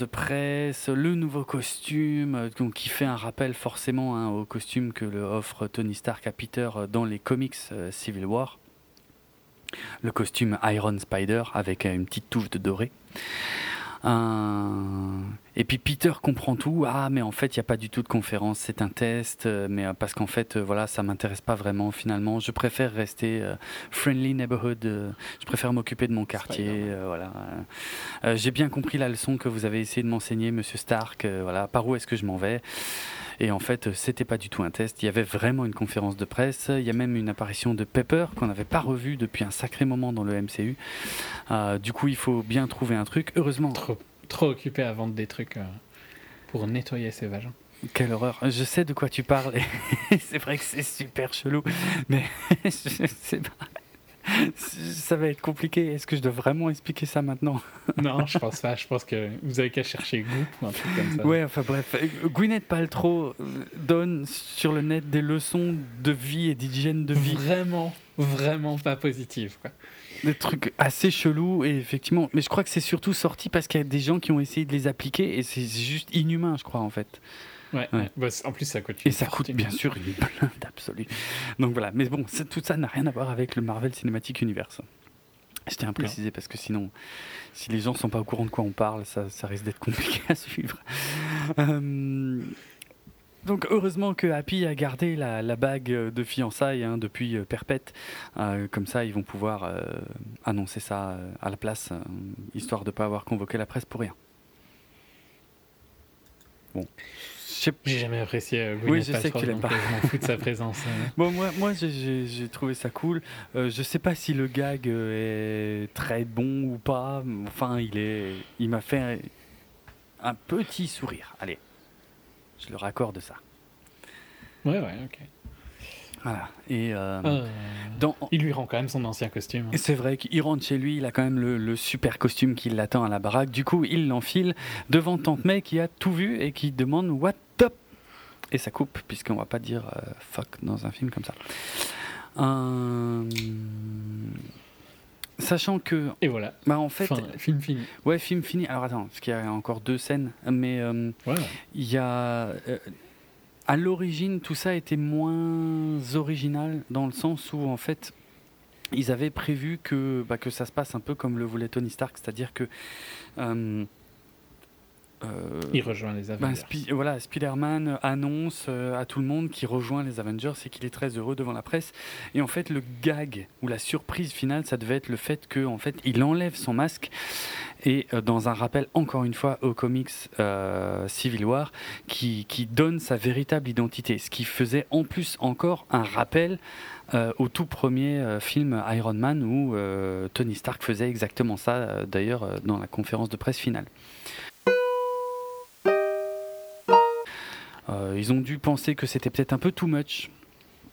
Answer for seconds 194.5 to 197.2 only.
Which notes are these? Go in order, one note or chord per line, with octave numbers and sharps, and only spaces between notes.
B4
G4 D#5
A#4 D#5 A#5